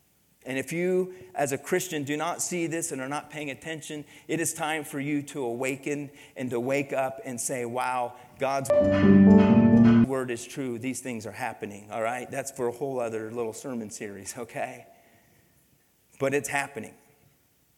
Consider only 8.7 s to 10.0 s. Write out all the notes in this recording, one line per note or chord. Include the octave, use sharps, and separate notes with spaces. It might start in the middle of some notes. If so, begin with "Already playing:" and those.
Already playing: D5
G2
G3
A3
A#2
A#2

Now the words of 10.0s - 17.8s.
word is true. These things are happening. All right? That's for a whole other little sermon series, okay? but it's happening.